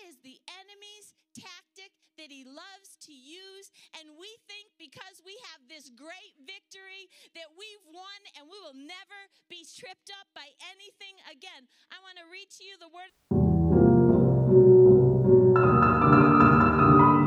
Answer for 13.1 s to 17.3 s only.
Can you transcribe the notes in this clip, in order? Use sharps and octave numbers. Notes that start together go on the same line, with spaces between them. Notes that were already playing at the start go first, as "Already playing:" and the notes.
E2
C3 F3 A#3
C2
B2 F#3
C2
B2 F#3
E6
D#2 D#6
E6
D3 G3 A#3 D6
E6
D#6
D#2 E6
E6
D3 G3 A#3 D#6
B5